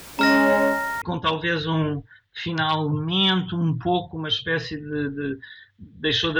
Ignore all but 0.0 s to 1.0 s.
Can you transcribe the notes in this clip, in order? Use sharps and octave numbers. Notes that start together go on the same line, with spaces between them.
G#3 C#4 A#5 F6 A#6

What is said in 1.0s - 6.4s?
com talvez um, finalmente, um pouco uma espécie de, de deixou de